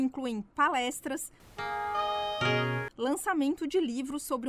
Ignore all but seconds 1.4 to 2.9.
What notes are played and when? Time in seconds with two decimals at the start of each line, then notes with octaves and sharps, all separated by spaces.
1.58 A#3 G#4
1.95 D#5
2.41 B2 C#4 G#4 A#4 F6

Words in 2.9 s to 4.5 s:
lançamento de livros sobre